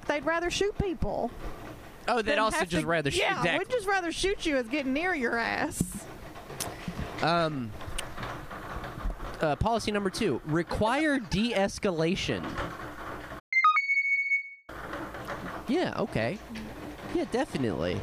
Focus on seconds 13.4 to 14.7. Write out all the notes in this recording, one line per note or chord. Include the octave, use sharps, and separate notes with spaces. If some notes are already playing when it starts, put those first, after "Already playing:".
C7
D#6
C#7